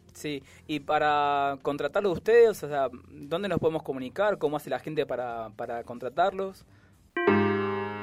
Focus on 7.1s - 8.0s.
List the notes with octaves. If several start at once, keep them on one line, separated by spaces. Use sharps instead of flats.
F4
G#2 G4